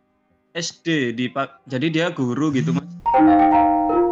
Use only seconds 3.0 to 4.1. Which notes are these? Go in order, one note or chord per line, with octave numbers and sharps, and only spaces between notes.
A#5
D#4 C5 G5
F5
G5
F5 A#5
F4 A#4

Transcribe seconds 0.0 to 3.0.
SD di jadi dia guru gitu, Mas.